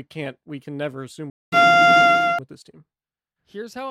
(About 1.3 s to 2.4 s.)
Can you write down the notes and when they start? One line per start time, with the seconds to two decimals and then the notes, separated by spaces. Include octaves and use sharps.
1.54 F5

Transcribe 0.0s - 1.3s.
can't we can never assume